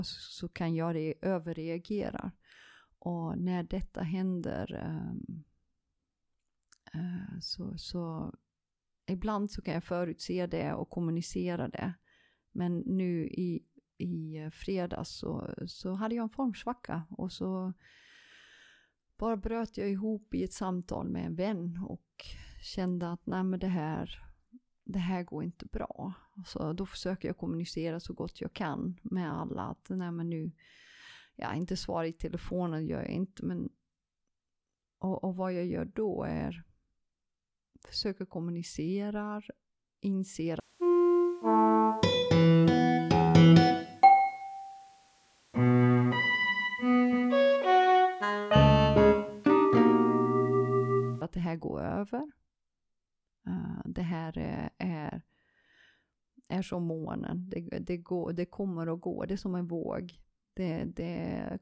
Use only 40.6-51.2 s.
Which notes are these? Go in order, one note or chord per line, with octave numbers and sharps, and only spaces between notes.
F4
A3 E4
B4
E3
B3
E2
E3
B3
G5
B2
B5
B3
C#5
F#4
G#3
C#2 A3 D#5
C#3 G#3
D4 D#4 G4
B2 A#3 D#4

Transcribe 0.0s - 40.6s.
så kan jag re överreagera. Och när detta händer um, uh, så, så ibland så kan jag förutse det och kommunicera det. Men nu i, i fredags så, så hade jag en formsvacka och så bara bröt jag ihop i ett samtal med en vän och kände att nej men det här det här går inte bra. Så då försöker jag kommunicera så gott jag kan med alla att nej men nu, ja inte svara i telefonen gör jag inte men och, och vad jag gör då är försöker kommunicera, inser